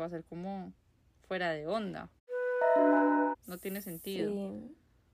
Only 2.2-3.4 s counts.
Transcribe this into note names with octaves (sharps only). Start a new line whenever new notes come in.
B4
D#5 E5 A#5
D4 F#4
G#5 A#5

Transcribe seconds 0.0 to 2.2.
a ser como fuera de onda.